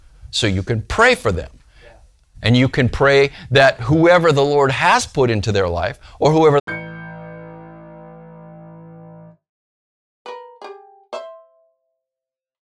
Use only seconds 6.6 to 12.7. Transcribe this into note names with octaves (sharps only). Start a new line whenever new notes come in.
A1 G6 C#7
A#4 B4
G4 G#4
C5 E5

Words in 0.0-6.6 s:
So you can pray for them. And you can pray that whoever the Lord has put into their life, or whoever